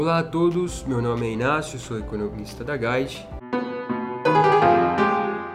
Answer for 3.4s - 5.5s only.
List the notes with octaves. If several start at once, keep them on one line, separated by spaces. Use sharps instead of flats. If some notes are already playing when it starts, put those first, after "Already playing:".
Already playing: B2
B3
B2
D#3 B4
G#4
G4
G#4
F2 F4
G#3 G4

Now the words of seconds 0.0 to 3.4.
Olá a todos, meu nome é Inácio, sou economista da Guide